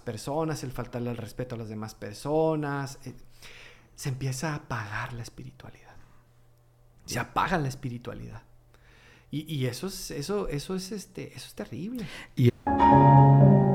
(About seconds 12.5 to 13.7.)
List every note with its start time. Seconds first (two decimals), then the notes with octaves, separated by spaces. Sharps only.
12.67 C#4 G#5
12.80 A#5
12.91 C#3 G#5
13.16 C#3
13.41 G3